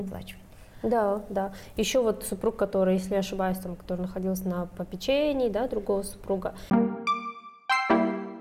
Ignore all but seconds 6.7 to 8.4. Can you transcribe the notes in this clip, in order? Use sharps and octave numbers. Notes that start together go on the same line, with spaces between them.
G3 A#3
D6
G5 C6 E6 C7
G3 A#3 E4 G4